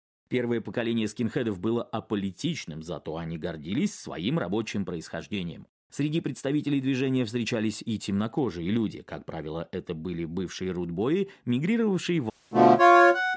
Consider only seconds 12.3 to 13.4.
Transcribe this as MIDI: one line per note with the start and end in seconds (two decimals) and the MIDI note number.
12.54 12.74 47
12.54 12.74 50
12.54 12.74 53
12.54 12.74 57
12.79 13.10 65
12.79 13.10 73
13.14 13.34 78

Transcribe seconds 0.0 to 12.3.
Первое поколение скинхедов было аполитичным, зато они гордились своим рабочим происхождением. Среди представителей движения встречались и темнокожие люди, как правило, это были бывшие рудбои, мигрировавшие в